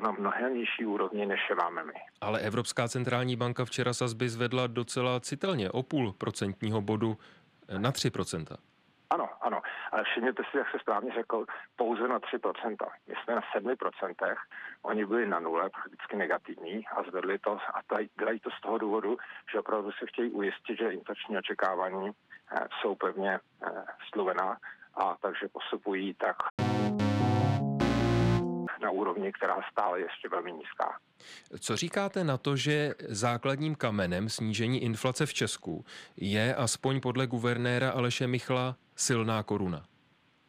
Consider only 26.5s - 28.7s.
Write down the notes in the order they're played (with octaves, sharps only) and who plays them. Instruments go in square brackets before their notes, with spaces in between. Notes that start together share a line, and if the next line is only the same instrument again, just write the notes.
[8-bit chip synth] G#2 [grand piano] B2
[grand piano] G#3
[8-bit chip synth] G#2 [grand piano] C#4
[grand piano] B2
C#3
G#3
[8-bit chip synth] A#1 A#2 [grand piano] C#4
[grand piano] F4
F3
B3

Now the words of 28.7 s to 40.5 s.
na úrovni, která stále ještě velmi nízká. Co říkáte na to, že základním kamenem snížení inflace v Česku je aspoň podle guvernéra Aleše Michla silná koruna?